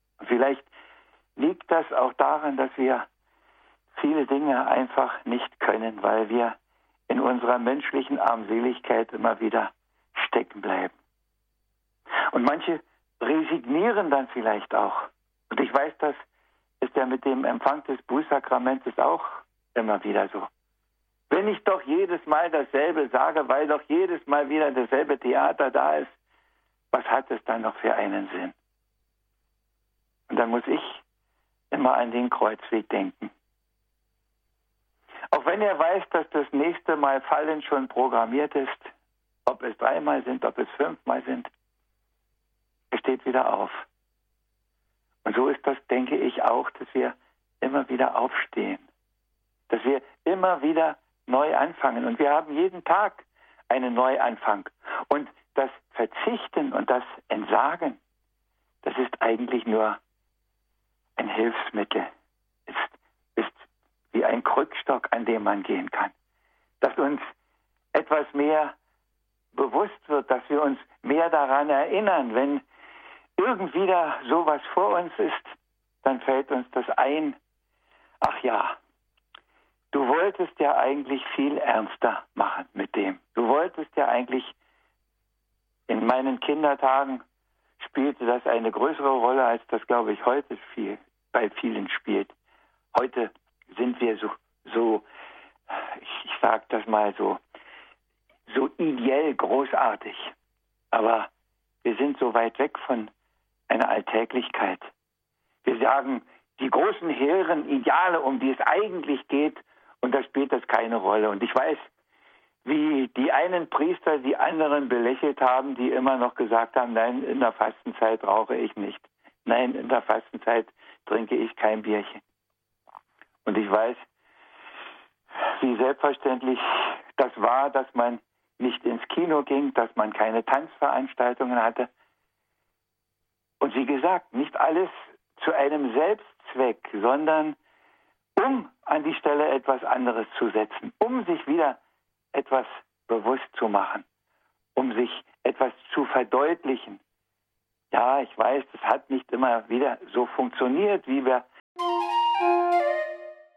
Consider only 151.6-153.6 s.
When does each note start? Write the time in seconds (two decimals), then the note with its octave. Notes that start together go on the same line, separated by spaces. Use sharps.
151.79 F4 C6
151.89 A#5
151.99 G#5
152.10 A#5
152.35 G5
152.41 F4 G#5
152.72 F5
152.80 D5
152.88 D#5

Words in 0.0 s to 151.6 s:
Vielleicht liegt das auch daran, dass wir viele Dinge einfach nicht können, weil wir in unserer menschlichen Armseligkeit immer wieder stecken bleiben. Und manche resignieren dann vielleicht auch. Und ich weiß, das ist ja mit dem Empfang des Bußsakramentes auch immer wieder so. Wenn ich doch jedes Mal dasselbe sage, weil doch jedes Mal wieder dasselbe Theater da ist, was hat es dann noch für einen Sinn? Und dann muss ich immer an den Kreuzweg denken. Auch wenn er weiß, dass das nächste Mal Fallen schon programmiert ist, ob es dreimal sind, ob es fünfmal sind. Er steht wieder auf. Und so ist das, denke ich, auch, dass wir immer wieder aufstehen. Dass wir immer wieder neu anfangen. Und wir haben jeden Tag einen Neuanfang. Und das Verzichten und das Entsagen, das ist eigentlich nur ein Hilfsmittel. Es ist wie ein Krückstock, an dem man gehen kann. Das uns etwas mehr bewusst wird, dass wir uns mehr daran erinnern, wenn irgendwie da sowas vor uns ist, dann fällt uns das ein. Ach ja, du wolltest ja eigentlich viel ernster machen mit dem. Du wolltest ja eigentlich in meinen Kindertagen spielte das eine größere Rolle, als das, glaube ich, heute viel, bei vielen spielt. Heute sind wir so, so ich, ich sage das mal so, so ideell großartig. Aber wir sind so weit weg von einer Alltäglichkeit. Wir sagen, die großen hehren Ideale, um die es eigentlich geht, und da spielt das keine Rolle. Und ich weiß, wie die einen Priester die anderen belächelt haben, die immer noch gesagt haben, nein, in der Fastenzeit rauche ich nicht. Nein, in der Fastenzeit trinke ich kein Bierchen. Und ich weiß, wie selbstverständlich das war, dass man nicht ins Kino ging, dass man keine Tanzveranstaltungen hatte. Und wie gesagt, nicht alles zu einem Selbstzweck, sondern um an die Stelle etwas anderes zu setzen, um sich wieder etwas bewusst zu machen, um sich etwas zu verdeutlichen. Ja, ich weiß, das hat nicht immer wieder so funktioniert, wie wir